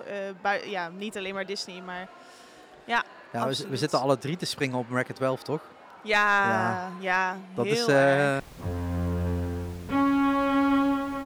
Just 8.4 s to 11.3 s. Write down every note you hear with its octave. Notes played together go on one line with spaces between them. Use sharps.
F2
C#4